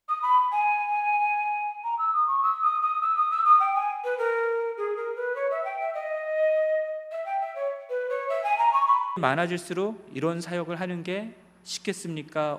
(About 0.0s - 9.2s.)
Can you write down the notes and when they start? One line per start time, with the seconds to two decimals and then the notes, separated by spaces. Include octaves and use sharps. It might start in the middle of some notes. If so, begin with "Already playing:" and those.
0.08 D#6
0.22 B5
0.51 G#5
1.83 A#5
1.98 E6
2.13 D#6
2.27 C#6
2.43 E6
2.62 D#6
2.81 D#6
3.01 E6
3.15 D#6
3.31 E6
3.45 D#6
3.60 G5
3.74 G#5
4.04 B4
4.18 A#4
4.77 G#4
4.96 A#4
5.16 B4
5.35 C#5
5.50 E5
5.64 G5
5.79 E5
5.94 D#5
7.11 E5
7.25 G5
7.41 E5
7.55 C#5
7.89 B4
8.09 C#5
8.29 E5
8.43 G#5
8.58 A#5
8.73 C#6
8.87 B5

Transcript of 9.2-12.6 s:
많아질수록 이런 사역을 하는 게 쉽겠습니까?